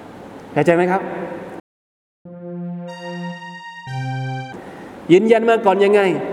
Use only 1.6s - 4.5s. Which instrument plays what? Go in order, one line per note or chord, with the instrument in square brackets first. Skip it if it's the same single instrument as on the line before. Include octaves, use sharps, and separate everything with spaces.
[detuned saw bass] F3
[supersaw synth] A#5
[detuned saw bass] C3 [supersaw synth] G5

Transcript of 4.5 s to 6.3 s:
ยืนยันมาก่อนยังไง